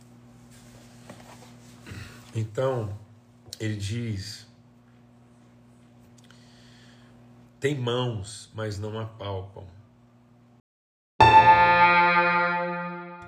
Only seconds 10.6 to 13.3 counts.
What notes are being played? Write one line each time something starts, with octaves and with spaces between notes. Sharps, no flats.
F3 A5